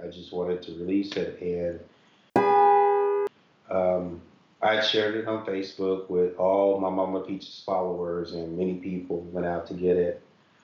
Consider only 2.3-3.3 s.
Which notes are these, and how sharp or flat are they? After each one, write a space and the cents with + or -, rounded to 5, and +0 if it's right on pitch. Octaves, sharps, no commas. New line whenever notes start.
G#4 -40 B4 -10 G#5 +40